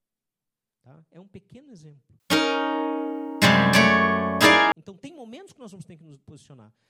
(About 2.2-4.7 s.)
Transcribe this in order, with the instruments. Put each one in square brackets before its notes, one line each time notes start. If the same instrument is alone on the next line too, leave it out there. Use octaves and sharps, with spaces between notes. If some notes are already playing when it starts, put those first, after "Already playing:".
[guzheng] C#4 D#4 A#4
F#2 C3 G3 G#3
A3 C#5 D5
D#4 E4 G#4 A#4 D5 F5